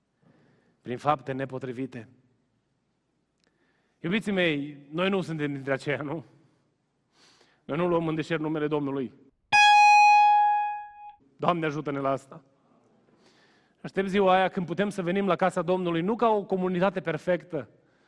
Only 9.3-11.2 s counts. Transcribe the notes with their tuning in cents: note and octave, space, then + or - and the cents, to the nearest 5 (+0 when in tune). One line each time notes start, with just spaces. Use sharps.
G#5 +5